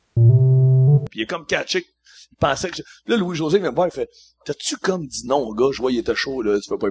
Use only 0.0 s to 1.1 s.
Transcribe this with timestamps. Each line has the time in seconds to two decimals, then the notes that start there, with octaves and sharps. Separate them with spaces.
0.17 A#2
0.29 C3
0.88 D3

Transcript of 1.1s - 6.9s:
Puis il est comme catché, il pensait que... je- Là, Louis-José vient me voir, il fait, t'as-tu comme dit non gars, je vois, il était chaud, là, tu peux pas y